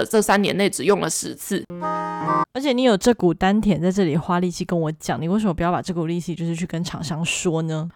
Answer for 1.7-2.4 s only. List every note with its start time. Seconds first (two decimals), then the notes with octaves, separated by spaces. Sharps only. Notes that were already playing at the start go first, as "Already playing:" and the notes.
Already playing: F3
1.81 D#4 G#4 D#5
2.21 D#3
2.26 F3 G#3 D#4 G4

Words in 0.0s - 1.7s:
这三年内只用了十次？